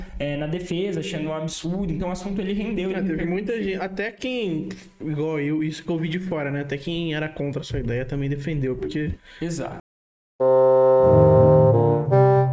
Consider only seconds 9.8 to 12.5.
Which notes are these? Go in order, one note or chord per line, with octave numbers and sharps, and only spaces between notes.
C3
F2 A2 D#3
D#3
A#2 D3
C3 G3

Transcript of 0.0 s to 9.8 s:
é, na defesa, achando um absurdo. Então o assunto ele rendeu. É, ele teve muita gente, até quem, igual eu, isso que eu vi de fora, né? Até quem era contra a sua ideia também defendeu, porque Exato.